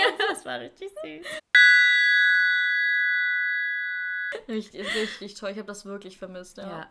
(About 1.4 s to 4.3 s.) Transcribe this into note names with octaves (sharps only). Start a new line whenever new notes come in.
F#6 G#6 B6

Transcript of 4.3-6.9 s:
Richtig, richtig toll. Ich habe das wirklich vermisst, ja.